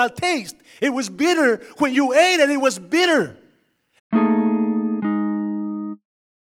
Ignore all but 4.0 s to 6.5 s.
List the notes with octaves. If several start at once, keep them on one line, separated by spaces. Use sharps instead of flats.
A3 A#3 D#4 G#4 A4
G#3 D#4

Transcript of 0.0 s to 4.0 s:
al taste. It was bitter. When you ate it, it was bitter.